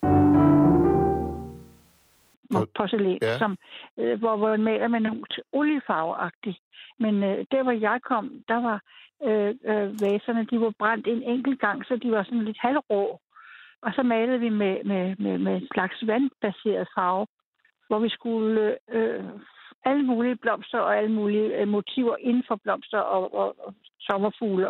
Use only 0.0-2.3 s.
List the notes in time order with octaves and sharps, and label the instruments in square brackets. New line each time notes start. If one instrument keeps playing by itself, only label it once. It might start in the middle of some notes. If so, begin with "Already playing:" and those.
[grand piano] G1 G2 D3 F#4
G1 G2 D3 E4
E4
D#2 C#3 F3 A#3 F#4
F4
G4
D#2 C#3 F3 A#3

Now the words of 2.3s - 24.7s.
Por- porcelæn, ja. som, øh, hvor, hvor man maler med nogle oliefarveagtigt. Men øh, der, hvor jeg kom, der var øh, øh, vaserne, de var brændt en enkelt gang, så de var sådan lidt halvrå. Og så malede vi med, med, med, med en slags vandbaseret farve, hvor vi skulle øh, alle mulige blomster og alle mulige øh, motiver inden for blomster og, og, og sommerfugle